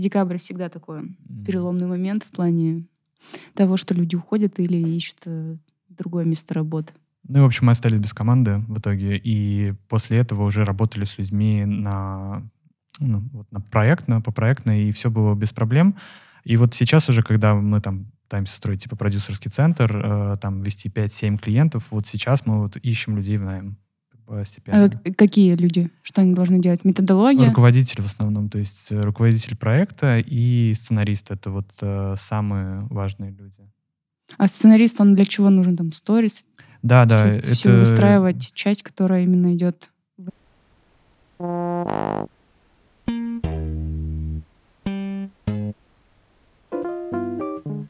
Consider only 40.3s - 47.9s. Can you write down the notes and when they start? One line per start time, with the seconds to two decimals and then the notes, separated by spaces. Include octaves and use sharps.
41.40 F3
41.85 G#1
43.08 A#3
43.44 D#2
44.86 G3
45.47 G#2
46.72 D4 E4 F4 B4 C5
46.85 F4 D#5
47.12 G2 B3 E4 F4
47.39 D#4 G4 C#5 D6
47.66 D3 G#3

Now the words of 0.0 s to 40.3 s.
декабрь всегда такой переломный момент в плане того, что люди уходят или ищут э, другое место работы. Ну, в общем, мы остались без команды в итоге, и после этого уже работали с людьми на, ну, вот на проектно, по проектно, и все было без проблем. И вот сейчас уже, когда мы там пытаемся строить типа продюсерский центр, э, там вести 5-7 клиентов. Вот сейчас мы вот ищем людей в найм. постепенно. А какие люди? Что они должны делать? Методология? Руководитель в основном, то есть э, руководитель проекта и сценарист. Это вот э, самые важные люди. А сценарист, он для чего нужен? Там сторис? Да, да. Все, это... все выстраивать часть, которая именно идет в